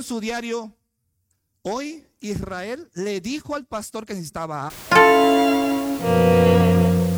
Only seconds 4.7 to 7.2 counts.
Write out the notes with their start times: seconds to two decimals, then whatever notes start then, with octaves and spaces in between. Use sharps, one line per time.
4.91 C#4 E4 F4 A4 F5
6.00 F#2 B2 F3 A#3 B4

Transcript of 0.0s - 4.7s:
su diario, hoy Israel le dijo al pastor que necesitaba